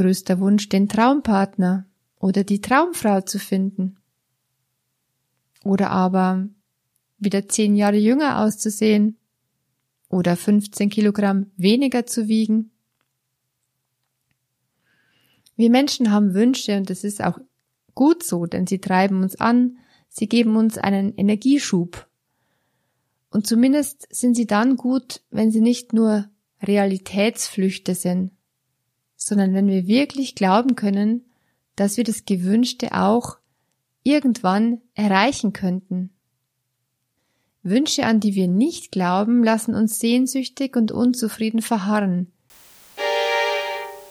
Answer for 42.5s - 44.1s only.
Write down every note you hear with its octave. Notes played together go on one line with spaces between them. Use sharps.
G4 G#4 A#4 D5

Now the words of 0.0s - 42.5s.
größter Wunsch, den Traumpartner oder die Traumfrau zu finden? Oder aber wieder zehn Jahre jünger auszusehen oder 15 Kilogramm weniger zu wiegen? Wir Menschen haben Wünsche und das ist auch gut so, denn sie treiben uns an, Sie geben uns einen Energieschub. Und zumindest sind sie dann gut, wenn sie nicht nur Realitätsflüchte sind, sondern wenn wir wirklich glauben können, dass wir das Gewünschte auch irgendwann erreichen könnten. Wünsche, an die wir nicht glauben, lassen uns sehnsüchtig und unzufrieden verharren